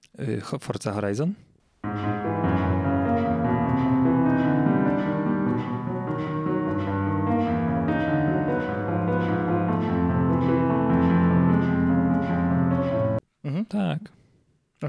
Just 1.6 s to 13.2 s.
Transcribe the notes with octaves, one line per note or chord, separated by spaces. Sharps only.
G#2
G#2
E3
F#2
F#2
C#3
A#3
E2
B2
C3
C3
E3
D#4
D3
G3
D4
D#3
G3
B2
B2
F#3
D#3
D#3
F#3
G2
G2
D#3
A#3
E2
C#3
D#4
D3
F#3
B3
G#2
F3
B3
G#2
F3
A3
F2
C3
E3
E3
A3
F2
F2
C3
G#3
F2
C#3
G#3
F2
C3
C#4
A2